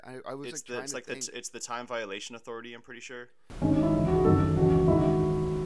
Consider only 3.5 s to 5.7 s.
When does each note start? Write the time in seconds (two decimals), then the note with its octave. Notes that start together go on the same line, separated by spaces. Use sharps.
3.61 G#1 G#2 D#3 C#4
3.72 D#4
3.83 E4
3.93 C#2 C#3 E3
4.07 F#4
4.15 G#4
4.24 G#1 F#2 D#3 A4
4.56 C#2 C#3 E3 F#4
4.88 G#2 D#3 E4
4.98 F#4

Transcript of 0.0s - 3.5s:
I, I was It's like the trying it's to like think. the it's the Time Violation Authority. I'm pretty sure.